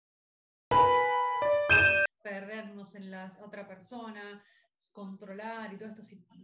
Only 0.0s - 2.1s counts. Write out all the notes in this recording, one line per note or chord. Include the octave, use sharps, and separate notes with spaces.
A#4 B4 G#5 B5
D5
G6 D#7 E7